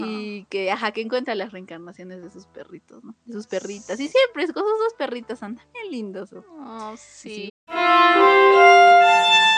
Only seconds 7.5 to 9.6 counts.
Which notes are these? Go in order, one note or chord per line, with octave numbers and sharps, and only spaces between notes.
E4 F4
G4 C5
F5
A5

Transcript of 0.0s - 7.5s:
Y que, ajá, que encuentra las reencarnaciones de sus perritos, ¿no? De sus perritas. Y siempre es con sus dos perritas andan bien lindos. ¿no? Oh, Sí, sí.